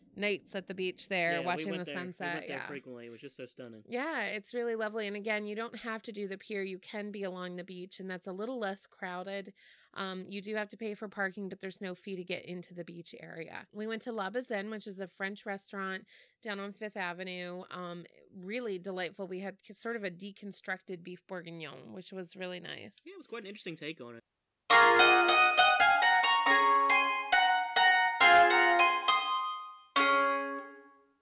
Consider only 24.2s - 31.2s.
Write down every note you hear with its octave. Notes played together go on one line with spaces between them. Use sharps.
A#3 F4 G#4 A#5 C#6
D#5 F#5
D#5 F#5
D#5 F#5
F5 G#5
F#5 A#5
A#5 C#6
C#4 G#4 A#5 C#6
G#5 C6
F#5 A#5
F#5 A#5
C4 F4 G#4 F5 G#5
F#5 A#5
G#5 C6
C6 D#6
C#4 F4 G#4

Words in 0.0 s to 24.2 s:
nights at the beach there Yeah, we watching went the there- We sunset. went there yeah. frequently. It was just so stunning. Yeah, it's really lovely. And again, you don't have to do the pier. You can be along the beach, and that's a little less crowded. Um, you do have to pay for parking, but there's no fee to get into the beach area. We went to La Bazin, which is a French restaurant down on Fifth Avenue. Um, really delightful. We had sort of a deconstructed beef bourguignon, which was really nice. Yeah, it was quite an interesting take on it.